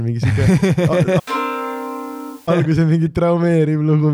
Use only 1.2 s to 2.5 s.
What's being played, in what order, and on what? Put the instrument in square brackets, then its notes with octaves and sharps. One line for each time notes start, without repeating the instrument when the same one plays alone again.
[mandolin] C4 D4 A#4 C6